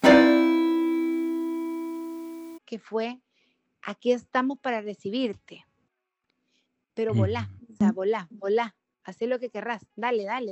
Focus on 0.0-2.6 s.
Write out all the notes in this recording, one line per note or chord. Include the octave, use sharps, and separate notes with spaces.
C4 D#4 E4 B4 D5 F5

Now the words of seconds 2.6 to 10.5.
que fue, aquí estamos para recibirte, pero volá, o sea, volá, volá, haz lo que querrás, dale, dale,